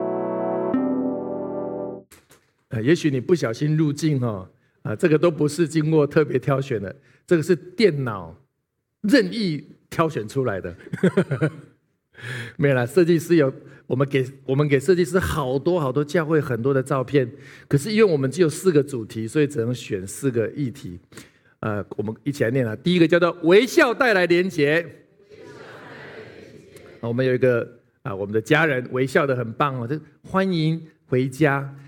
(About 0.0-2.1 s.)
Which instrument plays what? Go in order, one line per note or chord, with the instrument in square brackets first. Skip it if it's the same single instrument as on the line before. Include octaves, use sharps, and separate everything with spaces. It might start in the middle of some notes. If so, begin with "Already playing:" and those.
Already playing: [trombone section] B2 F#3 A3 E4
[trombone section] E2 B2 G3 D4 [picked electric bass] C4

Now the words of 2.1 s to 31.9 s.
也许你不小心入境哦，啊，这个都不是经过特别挑选的，这个是电脑任意挑选出来的。没有了，设计师有我们给我们给设计师好多好多教会很多的照片，可是因为我们只有四个主题，所以只能选四个议题。呃，我们一起来念啊，第一个叫做微笑带来连结。我们有一个啊，我们的家人微笑的很棒哦，就欢迎回家。